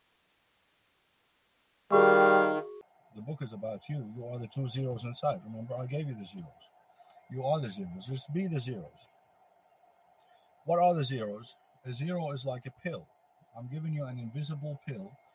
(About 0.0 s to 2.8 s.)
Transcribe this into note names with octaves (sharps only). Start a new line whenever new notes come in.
D#3 G3 F#4 G#4 F5 C#6